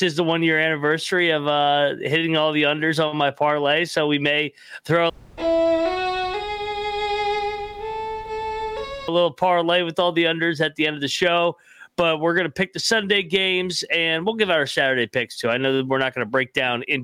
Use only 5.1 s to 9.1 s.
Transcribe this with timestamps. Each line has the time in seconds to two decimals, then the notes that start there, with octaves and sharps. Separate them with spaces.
5.38 E4
5.85 F#4
6.34 G#4
7.80 A4
8.28 A4
8.77 C#5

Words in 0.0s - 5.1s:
is the one year anniversary of uh, hitting all the unders on my parlay, so we may throw